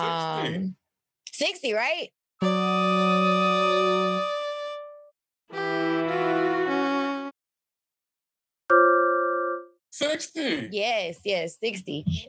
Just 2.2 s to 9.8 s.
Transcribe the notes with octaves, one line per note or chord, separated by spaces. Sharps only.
F#3 D5 D#6
E3 E4 G4
F4 F#4
C#4
F4 C5 C#5 D6 F6 G6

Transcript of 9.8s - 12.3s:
60. Yes, yes, 60.